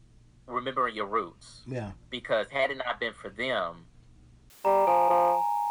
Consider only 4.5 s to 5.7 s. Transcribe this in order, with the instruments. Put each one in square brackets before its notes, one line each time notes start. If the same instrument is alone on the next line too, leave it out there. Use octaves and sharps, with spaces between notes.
[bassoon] G3 [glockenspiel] A#5
[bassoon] F3 [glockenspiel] G#5
[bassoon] F3